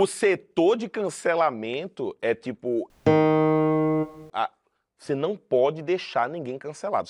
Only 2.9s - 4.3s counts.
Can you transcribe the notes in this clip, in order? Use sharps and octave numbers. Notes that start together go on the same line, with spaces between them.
D#3